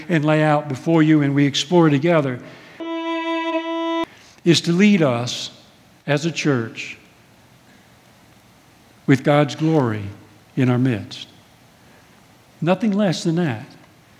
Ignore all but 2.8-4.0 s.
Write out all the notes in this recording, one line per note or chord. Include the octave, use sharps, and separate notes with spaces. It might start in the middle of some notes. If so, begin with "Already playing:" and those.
Already playing: E4
E4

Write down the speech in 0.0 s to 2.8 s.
and lay out before you and we explore together,